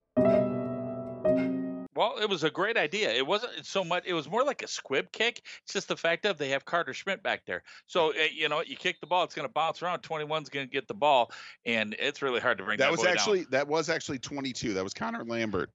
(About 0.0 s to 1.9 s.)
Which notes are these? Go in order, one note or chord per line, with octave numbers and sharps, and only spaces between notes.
B2 G3 D#5
E5
D#5
C3 F#3 D#5